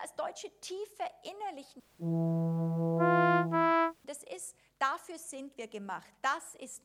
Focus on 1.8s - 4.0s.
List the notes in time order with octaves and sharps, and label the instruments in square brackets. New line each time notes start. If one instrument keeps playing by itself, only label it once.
[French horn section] E3
[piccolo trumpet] F4
E4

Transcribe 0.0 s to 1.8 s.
als Deutsche tief verinnerlichen,